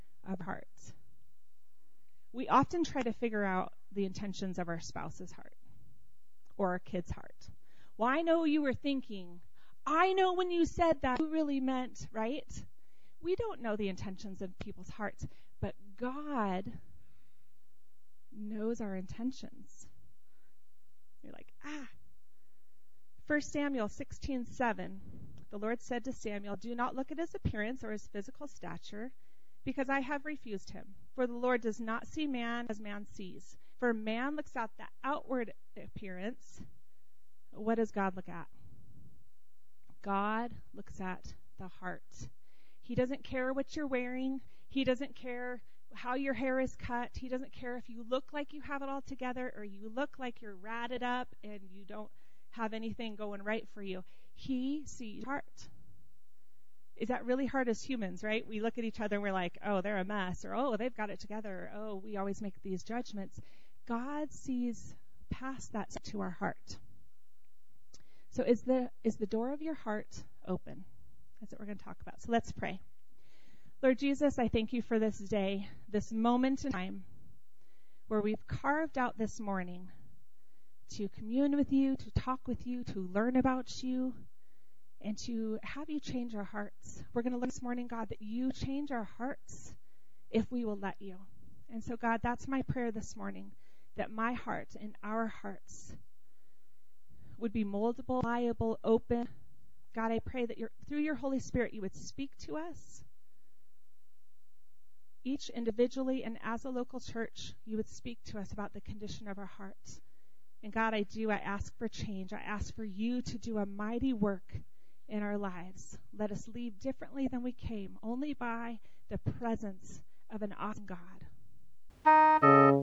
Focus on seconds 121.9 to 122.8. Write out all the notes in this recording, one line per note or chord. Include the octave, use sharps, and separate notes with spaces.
D#4
C#3 A4 D#5